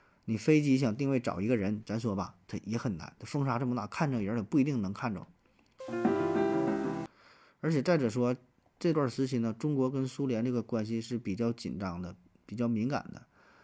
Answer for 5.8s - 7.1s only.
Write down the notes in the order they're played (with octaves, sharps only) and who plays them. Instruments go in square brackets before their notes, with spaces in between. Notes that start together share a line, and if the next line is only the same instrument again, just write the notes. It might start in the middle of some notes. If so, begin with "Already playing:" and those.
Already playing: [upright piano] C5
A#2 F4
G2 E4 G4
E4
E3 F4
C#2 E4 G4
C#3 E3
C#2
C3 E3